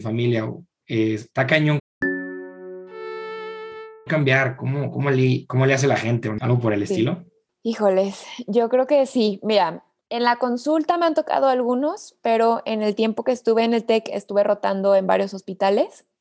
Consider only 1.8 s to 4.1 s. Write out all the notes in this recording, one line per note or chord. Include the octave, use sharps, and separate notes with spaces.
F#3 C#4 A6
A4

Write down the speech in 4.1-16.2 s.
cambiar, ¿cómo, cómo, le, cómo le hace la gente? ¿Algo por el estilo? Híjoles, yo creo que sí. Mira, en la consulta me han tocado algunos, pero en el tiempo que estuve en el TEC estuve rotando en varios hospitales